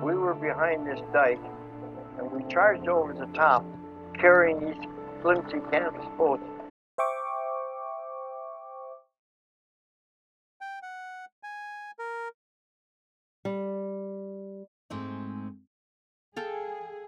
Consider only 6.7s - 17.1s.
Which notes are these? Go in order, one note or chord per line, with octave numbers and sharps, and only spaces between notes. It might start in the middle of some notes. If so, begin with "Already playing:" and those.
C5 E5 G5 C#6 D6
G5
F#5
G#5
A#4
G3
G#2 G#3 A3 C4 D#4
G#4 A4 F5 G5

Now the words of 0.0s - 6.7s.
We were behind this dike, and we charged over the top, carrying these flimsy canvas boats,